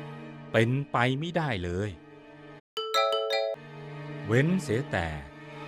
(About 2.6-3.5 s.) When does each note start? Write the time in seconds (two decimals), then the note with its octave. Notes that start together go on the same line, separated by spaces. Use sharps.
2.77 A4
2.94 C#5 E5 G5 E6
3.12 A4
3.30 C#5 E5 G5